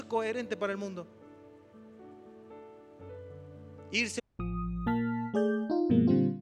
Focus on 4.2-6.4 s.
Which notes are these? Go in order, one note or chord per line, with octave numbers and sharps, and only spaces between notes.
A1 F3 D#6
A#2 A#3 A5 F6 B6
A3 G#4 D5 G6
D#4 F4
G2 B2 F3 G#3 A#3
A#2 D3 G3 C4 F4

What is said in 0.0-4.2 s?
es coherente para el mundo. Irse